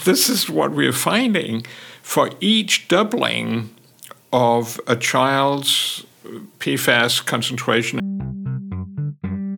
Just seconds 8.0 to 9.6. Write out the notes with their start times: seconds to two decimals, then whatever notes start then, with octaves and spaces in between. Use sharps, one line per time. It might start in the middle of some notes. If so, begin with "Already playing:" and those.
Already playing: G3
8.19 C2
8.46 C3
8.71 F#2
8.98 D3
9.23 F#2 G3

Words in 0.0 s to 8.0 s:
this is what we're finding. For each doubling of a child's PFAS concentration